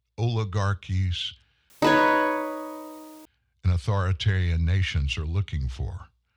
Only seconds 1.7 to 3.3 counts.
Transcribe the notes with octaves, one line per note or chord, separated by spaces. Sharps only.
D#4 B4 C#5